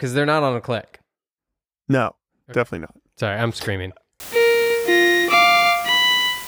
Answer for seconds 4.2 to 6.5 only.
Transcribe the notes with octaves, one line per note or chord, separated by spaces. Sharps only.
A#4
F4 A#6
F5 D6
B5